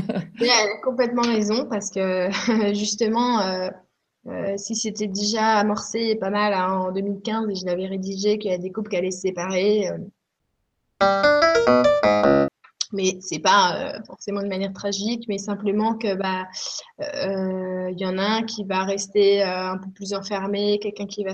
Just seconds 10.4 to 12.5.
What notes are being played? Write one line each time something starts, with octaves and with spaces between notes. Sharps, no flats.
G3
D4
E4
A#4
B2
D5
G#2
C#2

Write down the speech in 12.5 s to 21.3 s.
mais c'est pas forcément de manière tragique, mais simplement que bah il y en a un qui va rester un peu plus enfermé, quelqu'un qui va